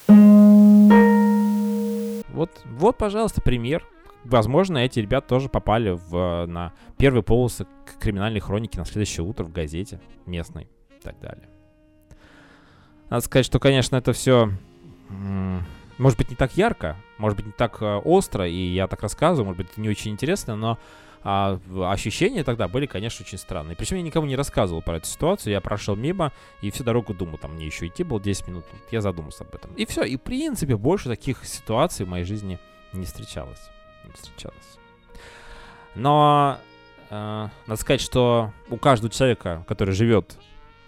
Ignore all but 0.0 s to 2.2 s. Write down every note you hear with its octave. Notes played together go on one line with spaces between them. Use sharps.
G#3
A#4